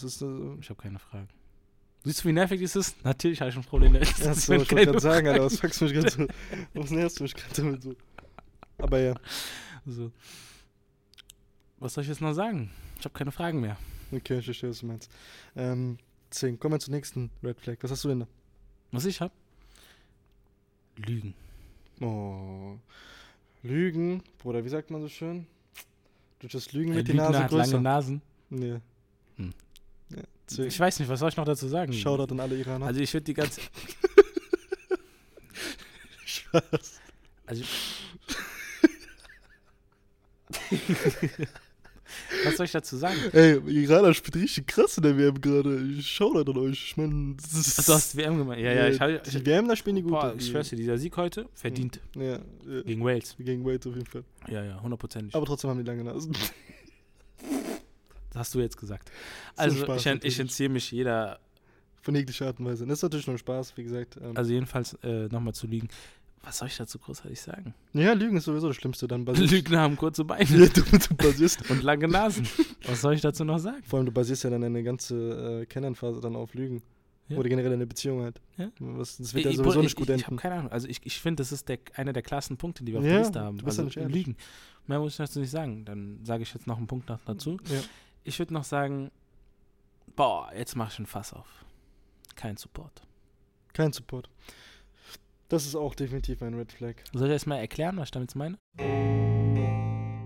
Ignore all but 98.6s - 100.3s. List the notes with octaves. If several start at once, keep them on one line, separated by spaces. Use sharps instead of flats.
A1 G2 C#3
C3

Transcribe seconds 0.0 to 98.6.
Ist, äh, Ich habe keine Fragen. Siehst du, wie nervig das ist? Natürlich habe ich ein Problem damit. ja, so, ich wollte gerade sagen, Alter, was fuckst du mich gerade so? Was nervst du mich gerade damit so? Aber ja, So. Was soll ich jetzt noch sagen? Ich habe keine Fragen mehr. okay, ich verstehe, was du meinst. Ähm, 10. Kommen wir zur nächsten Red Flag. Was hast du denn da? Was ich habe? Lügen. Oh. Lügen, Bruder, wie sagt man so schön? Durch das Lügen Ein wird die Lügner Nase hat größer. lange Nasen. Nee. Ja. Ich weiß nicht, was soll ich noch dazu sagen? Shoutout an alle Iraner. Also ich würde die ganze... Spaß. Also Was soll ich dazu sagen? Ey, Iraner spielt richtig krass in der WM gerade. Shoutout an euch. Ich meine, du hast WM gemacht. Ja, ja, ich habe... Die WM, da spielen die gut. Boah, ich schwör's dir, dieser Sieg heute verdient. Ja, ja. Gegen Wales. Gegen Wales auf jeden Fall. Ja, ja, hundertprozentig. Aber trotzdem haben die lange Nasen. Hast du jetzt gesagt. So Also Spaß ich, ich entziehe mich jeder... Von jeglicher Art und Weise. Das ist natürlich nur Spaß, wie gesagt. Ähm, Also jedenfalls äh, nochmal zu lügen. Was soll ich dazu großartig sagen? ja, Lügen ist sowieso das Schlimmste. Dann basierst Lügner haben kurze Beine ja, du, du basierst. und lange Nasen. Was soll ich dazu noch sagen? Vor allem, du basierst ja dann deine ganze äh, Kennenphase dann auf Lügen. Ja. Oder generell eine Beziehung halt. Ja. Was, das wird ja Ich- sowieso ich, nicht gut ich, ich habe enden. keine Ahnung. Also ich, ich finde, das ist der, einer der klarsten Punkte, die wir auf Ja, der Liste haben. du bist ja also nicht ehrlich. Lügen. Mehr muss ich dazu nicht sagen. Dann sage ich jetzt noch einen Punkt noch dazu. Ja. Ich würde noch sagen, boah, jetzt mache ich ein Fass auf. Kein Support. Kein Support. Das ist auch definitiv ein Red Flag. Soll ich erst mal erklären, was ich damit meine?